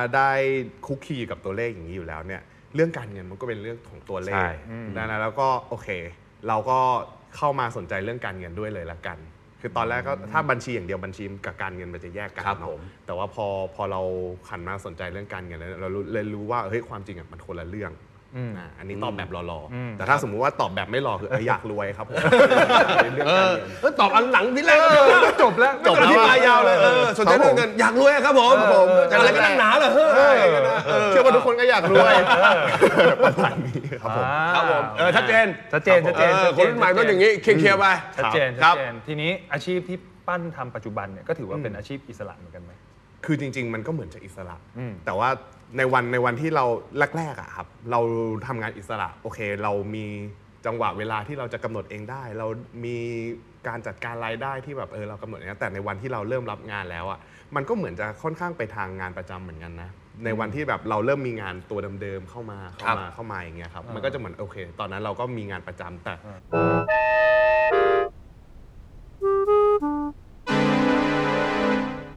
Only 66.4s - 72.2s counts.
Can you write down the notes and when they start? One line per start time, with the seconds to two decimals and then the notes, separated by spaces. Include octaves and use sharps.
66.51 E2 A2 E3 F3 B4 E6
66.88 D#5 A5
67.70 F4 G4 G#4 A#4 D5
69.21 G4
69.46 G#4
69.81 D4
70.46 D3 G#3 C4 D4 B4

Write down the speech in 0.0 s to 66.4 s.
ได้คุกคีกับตัวเลขอย่างนี้อยู่แล้วเนี่ยเรื่องการเงินมันก็เป็นเรื่องของตัวเลใช่ขดังนั้นแล้วก็โอเคเราก็เข้ามาสนใจเรื่องการเงินด้วยเลยละกันคือตอนแรกก็ถ้าบัญชีอย่างเดียวบัญชีกับการเงินมันจะแยกกันครับเนาะผมแต่ว่าพอพอเราขันมาสนใจเรื่องการเงินแล้วเรารู้เลยรู้ว่าเฮ้ยความจริงอะมันคนละเรื่องอ่าอันนี้ตอบแบบรอๆแต่ถ้าสมมุติว่าตอบแบบไม่รอคือเอออยากรวยครับผมเรื่องเอการอเงินเออตอบอันหลังที่แรกจบแล้วจบแล้วที่มายาวเลยเออสนใจเรื่องเงินอยากรวยครับผมผมอะไรก็นักหนาเหรอเฮ้ยเชื่อว่าทุกคนก็อยากรวยประมาณนี้ครับผมครับผมเออชัดเจนชัดเจนชัดเจนเออคนรุ่นใหม่ต้องอย่างนี้เคลียร์ๆไปชัดเจนครัชัดบเจนทีนี้อาชีพที่ปั้นทำปัจจุบันเนี่ยก็ถือว่าเป็นอาชีพอิสระเหมือนกันไหมคือจริง ๆ มันก็เหมือนจะอิสระอืมแต่ว่าในวันในวันที่เราแรกๆอะครับเราทำงานอิสระโอเค เรามีจังหวะเวลาที่เราจะกำหนดเองได้ เรามีการจัดการรายได้ที่แบบเออเรากำหนดเองแต่ในวันที่เราเริ่มรับงานแล้วอะมันก็เหมือนจะค่อนข้างไปทางงานประจำเหมือนกันนะในวันที่แบบเราเริ่มมีงานตัวเดิมๆเข้ามาเข้ามาเข้ามาอย่างเงี้ยครับมันก็จะเหมือนโอเค ตอนนั้นเราก็มีงานประจำแต่